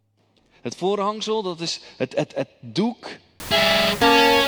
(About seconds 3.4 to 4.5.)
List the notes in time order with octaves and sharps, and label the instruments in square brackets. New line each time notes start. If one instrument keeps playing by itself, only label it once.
[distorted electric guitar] G3 G#4 [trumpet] E5
[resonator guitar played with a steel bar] A#3 [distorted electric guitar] C#4 [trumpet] A5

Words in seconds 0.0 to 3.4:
Het voorhangsel, dat is het, het, het doek,